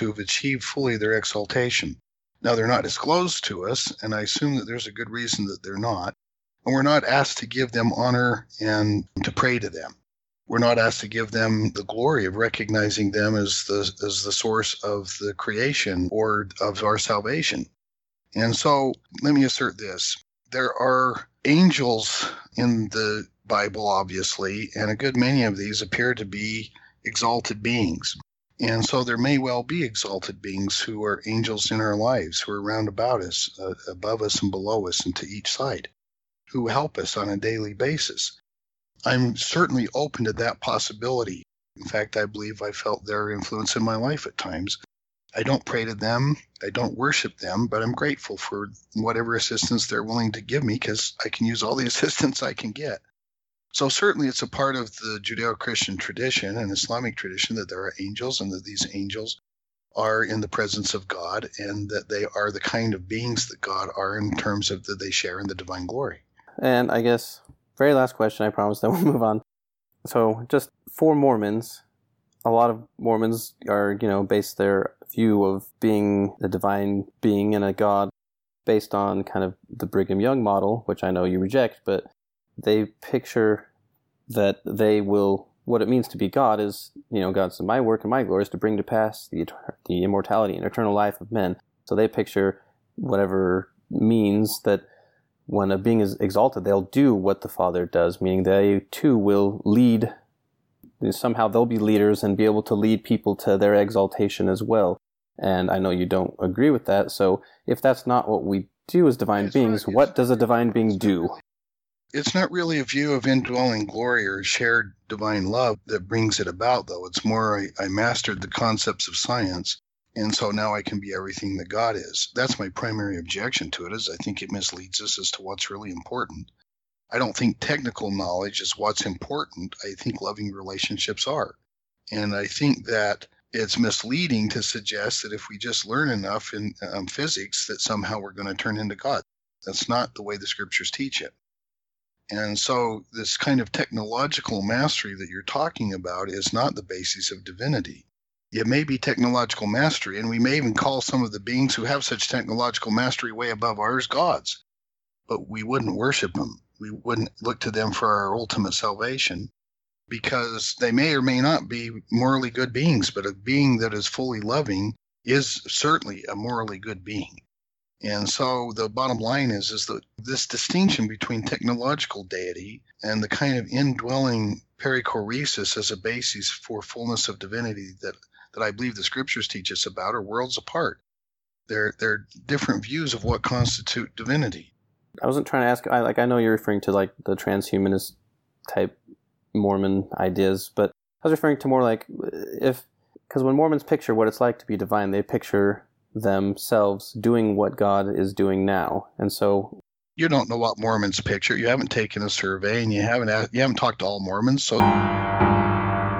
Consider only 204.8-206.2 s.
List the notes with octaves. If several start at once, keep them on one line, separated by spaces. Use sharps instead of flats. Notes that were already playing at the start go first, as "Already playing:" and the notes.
Already playing: G#1 G2 F3 G#3 G5 A#5
G#1 G2 F3 G#3